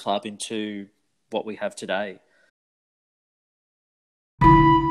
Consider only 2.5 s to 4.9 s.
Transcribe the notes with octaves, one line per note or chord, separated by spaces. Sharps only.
D3 E4 B5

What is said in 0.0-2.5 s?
club into what we have today.